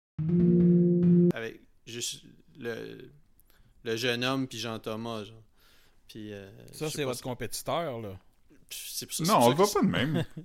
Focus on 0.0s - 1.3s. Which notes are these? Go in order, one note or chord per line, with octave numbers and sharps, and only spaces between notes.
D#3
F3
F3 A#3
F3
F3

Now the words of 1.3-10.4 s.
avec juste le le jeune homme puis Jean Thomas genre. puis euh, Ça, c'est votre compétiteur, là. Si- c'est pour ça- Non, on le voit pas de même.